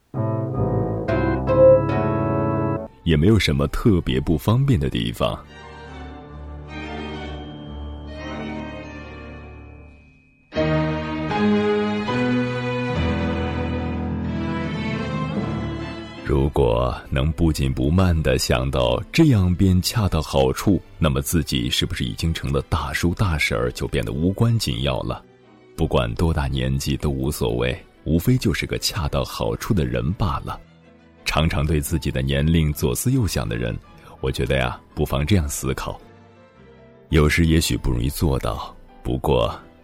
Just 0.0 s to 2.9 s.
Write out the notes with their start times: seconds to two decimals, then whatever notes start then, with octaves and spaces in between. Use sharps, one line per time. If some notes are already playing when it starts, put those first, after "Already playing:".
0.14 A2 C3
0.51 A1 G#2
1.08 C2 G#2 F#3 E4 F4 C5
1.47 G#2 C#3 C#4 E4 C5
1.89 E2 A3 C#4 F#4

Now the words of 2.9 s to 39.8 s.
也没有什么特别不方便的地方。如果能不紧不慢的想到这样便恰到好处，那么自己是不是已经成了大叔大婶儿，就变得无关紧要了？不管多大年纪都无所谓，无非就是个恰到好处的人罢了。常常对自己的年龄左思右想的人，我觉得呀，不妨这样思考。有时也许不容易做到，不过，